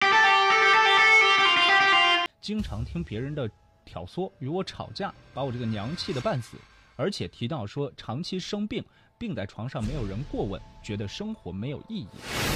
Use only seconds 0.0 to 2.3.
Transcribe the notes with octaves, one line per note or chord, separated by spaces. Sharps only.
G4
A4
G4
A4
G4
A4
G4
A4
G4
G4
F4
F4
G4
G4
F4